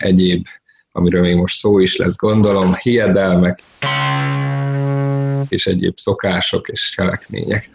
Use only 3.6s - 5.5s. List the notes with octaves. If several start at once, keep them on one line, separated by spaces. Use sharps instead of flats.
C#3 C6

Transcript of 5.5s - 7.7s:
és egyéb szokások és cselekmények.